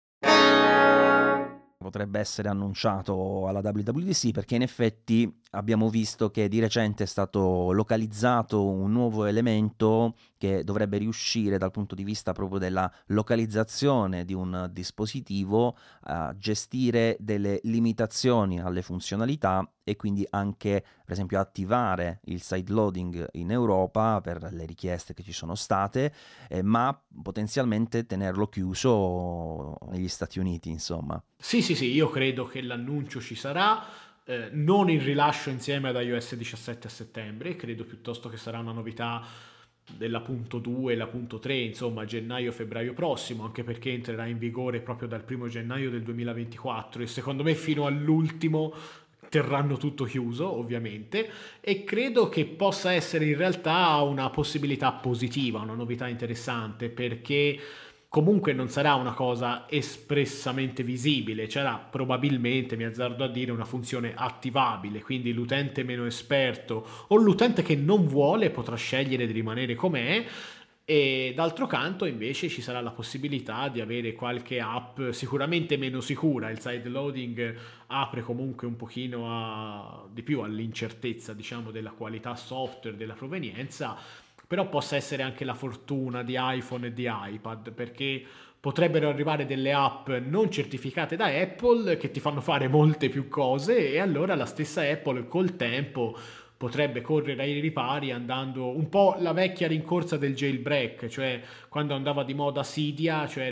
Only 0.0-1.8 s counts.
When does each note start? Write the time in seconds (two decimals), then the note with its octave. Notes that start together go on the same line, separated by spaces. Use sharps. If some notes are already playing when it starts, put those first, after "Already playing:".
0.23 B1 C#3 A3 C#4 D#4